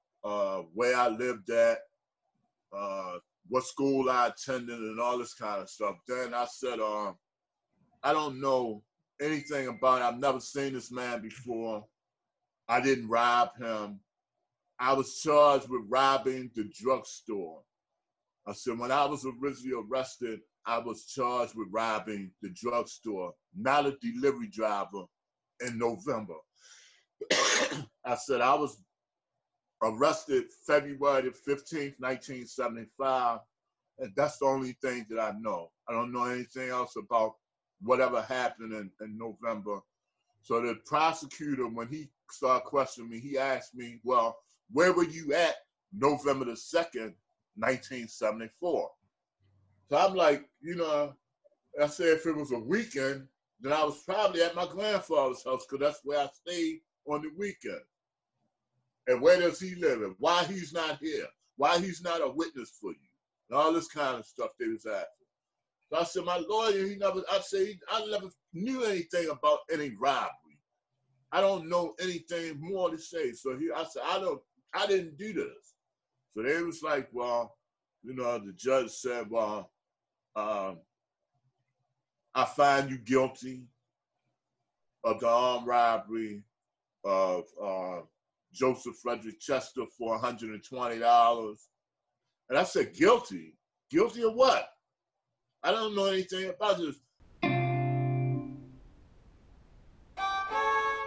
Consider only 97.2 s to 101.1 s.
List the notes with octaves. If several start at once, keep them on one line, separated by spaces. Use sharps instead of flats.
C3 D4 F4
G5 D6
A4 C#5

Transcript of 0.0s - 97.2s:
uh, where I lived at, uh, what school I attended and all this kind of stuff. Then I said, um, I don't know anything about it. I've never seen this man before. I didn't rob him. I was charged with robbing the drugstore. I said, when I was originally arrested, I was charged with robbing the drugstore, not a delivery driver in November. I said, I was arrested February the 15th, 1975. And that's the only thing that I know. I don't know anything else about whatever happened in, in November. So the prosecutor, when he started questioning me, he asked me, well, where were you at November the 2nd, 1974? So I'm like, you know, I said if it was a weekend, then I was probably at my grandfather's house because that's where I stayed on the weekend. And where does he live? And why he's not here? Why he's not a witness for you? And all this kind of stuff they was asking. So I said, my lawyer, he never, I said, I never knew anything about any robbery. I don't know anything more to say. So he, I said, I don't, I didn't do this. So they was like, well, you know, the judge said, well, uh, I find you guilty of the armed robbery of uh, Joseph Frederick Chester for $120. And I said, guilty? Guilty of what? I don't know anything about this.